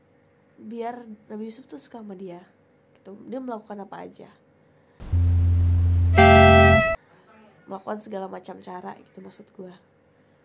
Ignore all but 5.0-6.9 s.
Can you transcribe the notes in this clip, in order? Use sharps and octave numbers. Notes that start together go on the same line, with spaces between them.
F2
C2 A3 G4 E5 F5